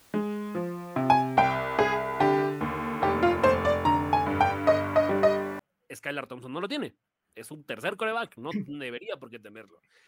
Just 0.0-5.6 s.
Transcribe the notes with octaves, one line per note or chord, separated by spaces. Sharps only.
G#3
F3
C3
G#5
C2 G5
C2 G#4
D3 G4
D#2
F1 G4
F4
F1 C5
D5
D3 A#5
G#5
G2
G5
G1 D#5
D#5
G3
D#5